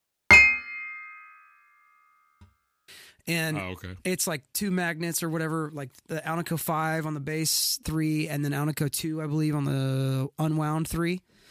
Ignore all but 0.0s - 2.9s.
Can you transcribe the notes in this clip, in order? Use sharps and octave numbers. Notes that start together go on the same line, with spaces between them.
C7 D#7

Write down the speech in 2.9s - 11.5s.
and Oh, okay. it's like two magnets or whatever, like the Alnico five on the base three, and then Alnico two, I believe, on the unwound three.